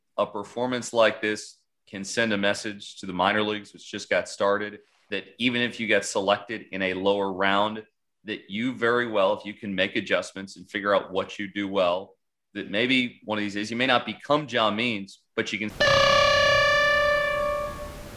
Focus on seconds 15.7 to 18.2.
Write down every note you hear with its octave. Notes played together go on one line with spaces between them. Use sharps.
C#5 D5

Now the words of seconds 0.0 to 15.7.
a performance like this can send a message to the minor leagues, which just got started, that even if you get selected in a lower round, that you very well, if you can make adjustments and figure out what you do well, that maybe one of these days you may not become John Means, but you can